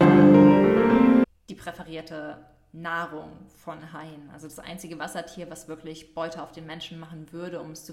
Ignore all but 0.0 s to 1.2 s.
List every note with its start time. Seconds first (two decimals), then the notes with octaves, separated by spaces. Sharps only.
0.01 G2 D3 F3 C5
0.34 A#4
0.50 G3
0.64 A3
0.77 A#3
0.90 C4